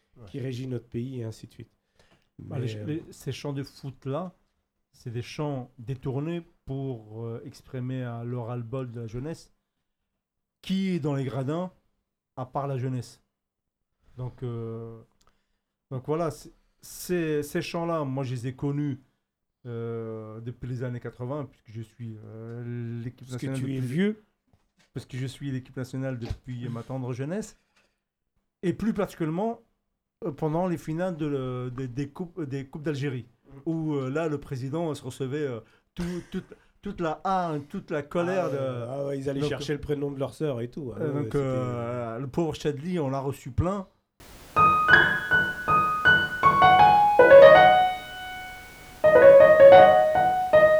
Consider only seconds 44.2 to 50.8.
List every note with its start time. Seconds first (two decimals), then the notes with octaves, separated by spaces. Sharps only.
44.56 D#6
44.88 F#6
44.93 G#6
45.31 F#6
45.68 D#6
46.05 F#6
46.43 C#6
46.62 F#5
46.79 G#5
47.19 B4
47.30 C#5
47.42 D#5
47.55 F#5
49.04 D#5
49.15 B4
49.22 C#5
49.40 D#5
49.60 C#5
49.72 F#5
49.78 D#5
50.15 F#5
50.53 D#5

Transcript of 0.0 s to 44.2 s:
qui régit notre pays et ainsi de suite. Mais, les- euh, les- ces chants de foot-là, c'est des chants détournés pour euh, exprimer à l'oral bol de la jeunesse qui est dans les gradins à part la jeunesse. Donc, euh, donc voilà, ces, ces chants-là, moi je les ai connus euh, depuis les années 80, puisque je suis euh, l'équipe parce que nationale. tu es depuis- vieux, parce que je suis l'équipe nationale depuis ma tendre jeunesse, et plus particulièrement pendant les finales de des- des coupes, des coupes d'Algérie, où euh, là le président se recevait euh, tout- toute, la haine, toute la colère. Ah, de, ah ouais, ils allaient donc- chercher le prénom de leur sœur et tout. Ah euh, donc euh, le pauvre Chadli, on l'a reçu plein,